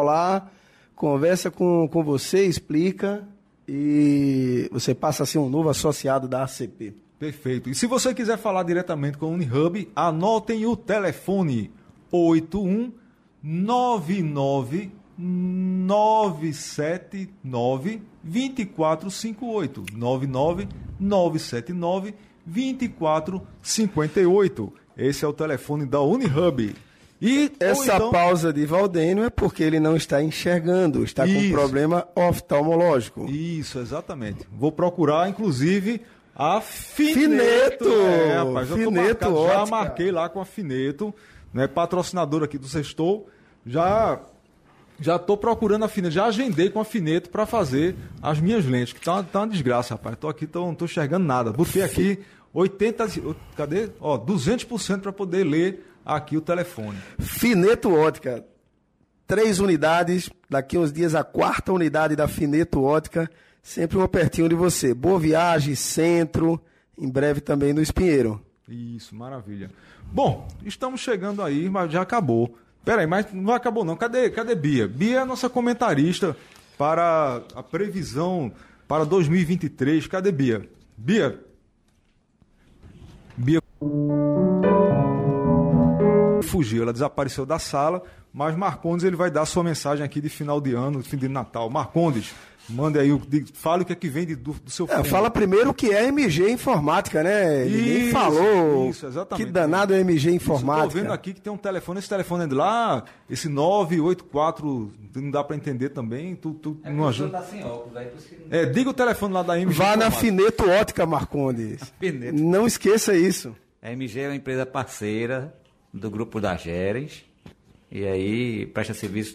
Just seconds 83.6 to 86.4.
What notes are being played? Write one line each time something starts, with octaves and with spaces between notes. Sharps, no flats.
D3
D4
F#3
G#3 B4 D5
C#3
C#3
E2
E2
G#3